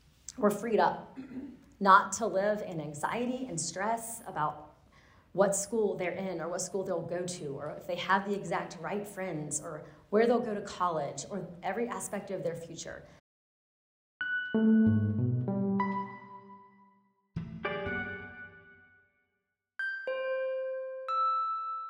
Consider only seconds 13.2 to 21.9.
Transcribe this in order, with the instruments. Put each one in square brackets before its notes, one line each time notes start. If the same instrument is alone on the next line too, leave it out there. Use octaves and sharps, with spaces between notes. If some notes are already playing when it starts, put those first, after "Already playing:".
[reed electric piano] F#6
A3
G#2
B2
G3
B5
[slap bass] E3 F#3 A3
[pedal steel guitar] G4 G#4 D5
[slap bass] F#2 A#3 B3 [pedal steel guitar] F#5
[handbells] G6
C5
E6